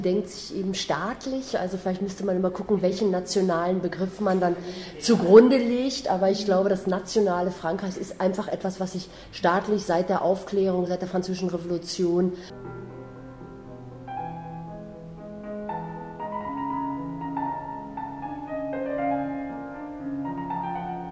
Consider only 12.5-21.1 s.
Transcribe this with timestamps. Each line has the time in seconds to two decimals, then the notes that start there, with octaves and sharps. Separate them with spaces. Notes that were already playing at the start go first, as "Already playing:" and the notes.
Already playing: B2 G3
12.65 G3
12.90 C4
13.16 C4
13.40 G3
13.66 B2
13.91 C4
14.08 G5
14.17 E3 G#5
14.42 E3
14.67 G#3
14.93 E3
15.18 G#3
15.43 G#3
15.69 E3 A5
15.94 B3
16.20 G#3 A#5
16.32 B5
16.41 A#5
16.45 C#3 B5
16.57 A#5
16.70 C#3 B5
16.95 E3
17.21 C#3 A#5
17.37 A5
17.46 C#4 A#5
17.72 G#3
17.97 C#3 A5
18.22 D4 G#5
18.47 C#3 D#5
18.73 C#3 C5
18.86 D5
18.98 C#3 F5
19.11 G#5
19.24 C#3
19.49 A#3
19.74 D4
20.00 C#3
20.25 F3 A#5
20.37 A#5
20.50 F3 A5
20.63 G5
20.75 F3 F#5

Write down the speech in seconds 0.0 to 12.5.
denkt sich eben staatlich. Also vielleicht müsste man immer gucken, welchen nationalen Begriff man dann zugrunde legt. Aber ich glaube, das nationale Frankreich ist einfach etwas, was sich staatlich seit der Aufklärung, seit der Französischen Revolution